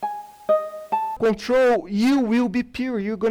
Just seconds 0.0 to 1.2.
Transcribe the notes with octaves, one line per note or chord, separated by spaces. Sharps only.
G#5
D#5
A5